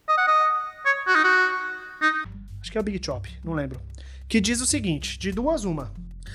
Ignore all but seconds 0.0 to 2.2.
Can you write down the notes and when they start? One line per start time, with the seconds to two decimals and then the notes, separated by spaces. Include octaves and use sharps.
0.08 D#5
0.18 F#5
0.27 D#5
0.85 C#5
1.07 F#4
1.15 D#4
1.24 F#4
2.02 D#4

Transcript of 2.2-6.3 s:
Acho que é o Big Chop, não lembro. Que diz o seguinte: de duas, uma.